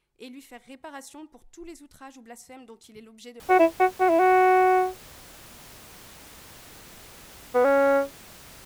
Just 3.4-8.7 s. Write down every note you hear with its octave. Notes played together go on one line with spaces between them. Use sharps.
F#4
E4
F#4
F#4
E4
F#4
B3
C#4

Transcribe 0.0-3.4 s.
et lui faire réparation pour tous les outrages ou blasphèmes dont il est l'objet de